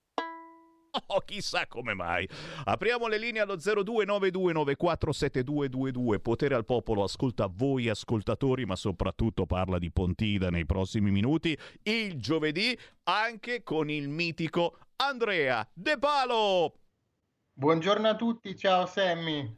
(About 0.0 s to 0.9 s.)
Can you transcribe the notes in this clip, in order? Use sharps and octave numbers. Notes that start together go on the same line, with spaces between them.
E4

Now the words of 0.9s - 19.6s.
Oh, chissà come mai. Apriamo le linee allo 0292947222. Potere al popolo ascolta voi ascoltatori, ma soprattutto parla di Pontida nei prossimi minuti. Il giovedì anche con il mitico Andrea De Palo. Buongiorno a tutti, ciao Sammy.